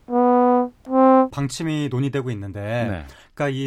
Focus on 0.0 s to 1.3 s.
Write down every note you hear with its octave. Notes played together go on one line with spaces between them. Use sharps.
B3
C4